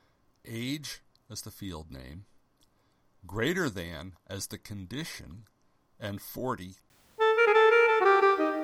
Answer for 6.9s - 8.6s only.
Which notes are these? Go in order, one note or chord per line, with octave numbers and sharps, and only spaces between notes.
A4
A#4
G#4
A4
A#4
A4
F#4
G4
G4
D#4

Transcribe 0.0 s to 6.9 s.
age as the field name, greater than as the condition, and 40